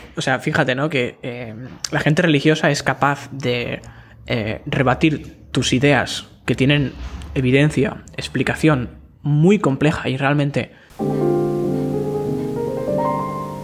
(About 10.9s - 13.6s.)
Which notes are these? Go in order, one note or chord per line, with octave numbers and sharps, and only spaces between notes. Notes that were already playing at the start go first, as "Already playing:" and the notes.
D3 G#3 C4 G4
G4
F4
G4
F2 D3 G3 C4
G#4
G#4
G#4
C3 D#3 A#3
A#4
C5
C5
D3 G3 C4 D5
A#5
C6
A#5
C6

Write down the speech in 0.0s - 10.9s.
o sea, fíjate, ¿no? Que eh, la gente religiosa es capaz de eh, rebatir tus ideas que tienen evidencia, explicación muy compleja y realmente